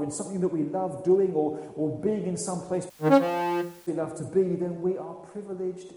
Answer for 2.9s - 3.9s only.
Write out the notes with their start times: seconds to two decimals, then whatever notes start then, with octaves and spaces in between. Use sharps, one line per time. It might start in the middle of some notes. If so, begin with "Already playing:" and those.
3.02 D#3
3.10 C#4
3.19 F3